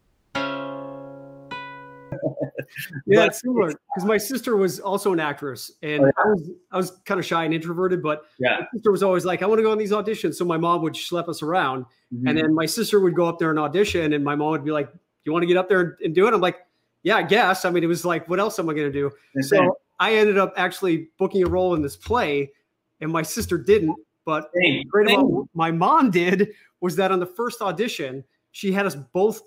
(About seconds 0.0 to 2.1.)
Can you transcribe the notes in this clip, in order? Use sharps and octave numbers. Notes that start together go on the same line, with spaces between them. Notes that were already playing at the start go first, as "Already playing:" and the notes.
C#3 C#4 F4 C5 C#5 E5
B4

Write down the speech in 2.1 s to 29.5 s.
yeah, it's similar because my sister was also an actress, and oh, yeah. I was I was kind of shy and introverted, but yeah. my sister was always like, "I want to go on these auditions." So my mom would schlep us around, mm-hmm. and then my sister would go up there and audition, and my mom would be like, "You want to get up there and, and do it?" I'm like, "Yeah, I guess." I mean, it was like, "What else am I going to do?" So I ended up actually booking a role in this play, and my sister didn't. But great about my mom did was that on the first audition, she had us both